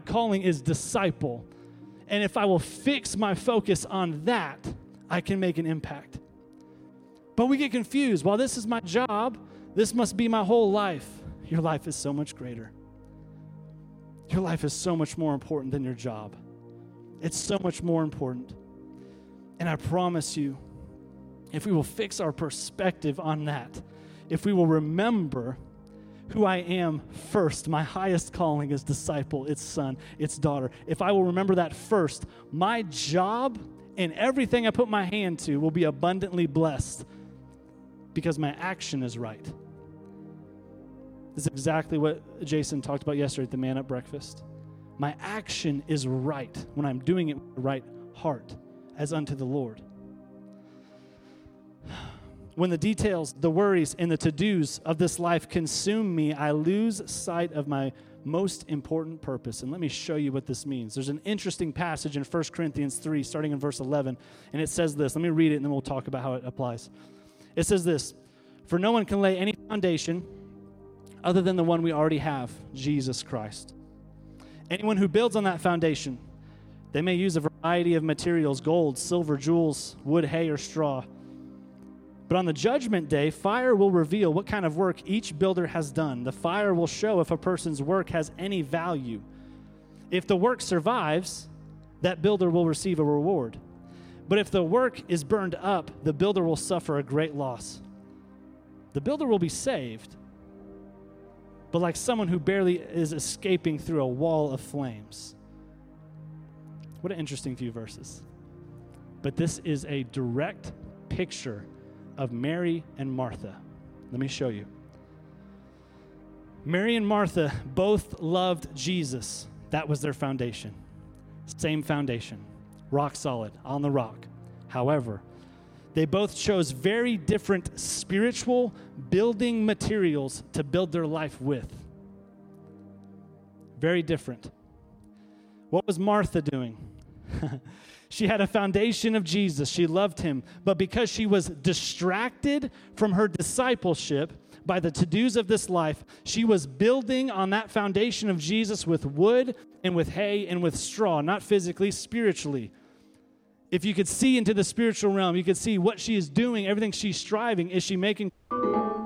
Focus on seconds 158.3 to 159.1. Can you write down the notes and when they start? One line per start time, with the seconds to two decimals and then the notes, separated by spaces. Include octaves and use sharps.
158.51 B3 D6
158.63 G#3
158.73 A3 G#5